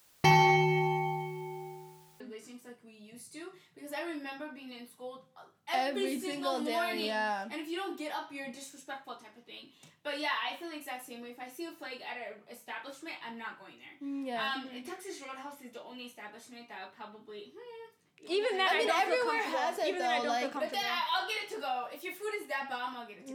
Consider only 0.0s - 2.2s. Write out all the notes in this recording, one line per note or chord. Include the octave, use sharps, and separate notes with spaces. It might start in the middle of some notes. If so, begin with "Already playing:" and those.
D#3 F#4 G5 A5 C#7 G7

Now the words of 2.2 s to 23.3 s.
of Allegiance like we used to. Because I remember being in school Every every, single, single day, morning. yeah. And if you don't get up, you're disrespectful type of thing. But yeah, I feel the exact same way. If I see a flag at an establishment, I'm not going there. Yeah. Um, Texas Roadhouse is the only establishment that i would probably. Hmm, Even that, I I, mean, don't feel everywhere comfortable. has it, Even then, I though, don't like- feel But then I- I'll get it to go. If your food is that bomb, I'll get it to go.